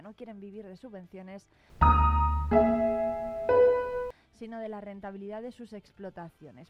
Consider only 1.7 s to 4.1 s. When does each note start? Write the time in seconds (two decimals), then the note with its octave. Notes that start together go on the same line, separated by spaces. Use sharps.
1.81 D2 A#5 D#6
2.51 A#3 G#4 E5
3.49 B4